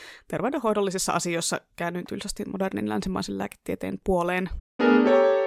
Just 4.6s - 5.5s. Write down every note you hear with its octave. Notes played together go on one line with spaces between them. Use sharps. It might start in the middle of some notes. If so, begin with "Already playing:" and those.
A3 B3 D4 G#4 A#4
G4 A4 C#5 A#5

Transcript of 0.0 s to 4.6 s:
terveydenhoidollisissa asioissa käännyin tylsästi modernin länsimaisen lääketieteen puoleen.